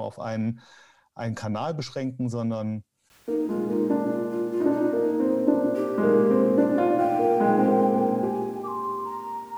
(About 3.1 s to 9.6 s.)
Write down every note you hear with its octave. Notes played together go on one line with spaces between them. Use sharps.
A#3 D#4
G#3 F4
A#3 D#4
D4 F4
F4
F4
F4
D#4
D4
D#4
A#3
C4
D4
G4
G#3
A#3
C4
D4 D5
F4
F4 G5
A#3
G#3
C4
A#3
A#3
G4 G#5
D6
C6
A#5